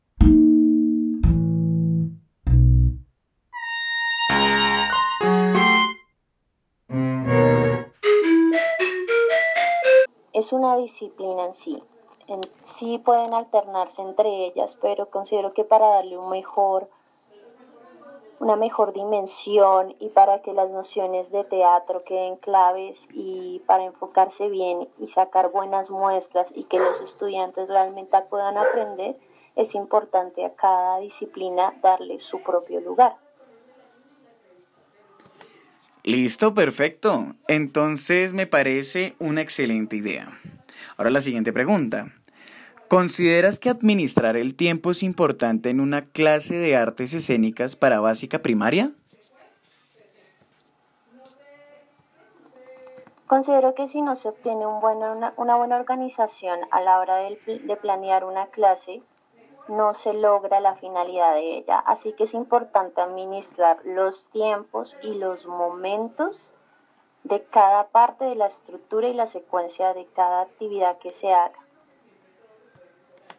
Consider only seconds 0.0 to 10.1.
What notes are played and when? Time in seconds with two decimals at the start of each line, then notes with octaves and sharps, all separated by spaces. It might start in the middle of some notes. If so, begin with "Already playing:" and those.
0.21 A#3 D#4
1.23 A2 E3
2.47 B1
3.55 A#5
4.29 C#2 G#3
4.90 C6 F#6
5.21 F#3 F#4 G#4
5.55 A3 F#4 G4 C6
6.91 C3
7.27 D#2 B2 A#4 C#5
8.04 G#4
8.23 E4
8.52 E5
8.79 F#4
9.08 A#4
9.29 E5
9.55 F5
9.84 C5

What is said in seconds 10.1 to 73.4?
es una disciplina en sí. En, sí pueden alternarse entre ellas, pero considero que para darle un mejor una mejor dimensión y para que las nociones de teatro queden claves y para enfocarse bien y sacar buenas muestras y que los estudiantes realmente puedan aprender, es importante a cada disciplina darle su propio lugar. Listo, perfecto. Entonces me parece una excelente idea. Ahora la siguiente pregunta. ¿Consideras que administrar el tiempo es importante en una clase de artes escénicas para básica primaria? Considero que si no se obtiene una, buena organización a la hora de, planear una clase, no se logra la finalidad de ella. Así que es importante administrar los tiempos y los momentos de cada parte de la estructura y la secuencia de cada actividad que se haga.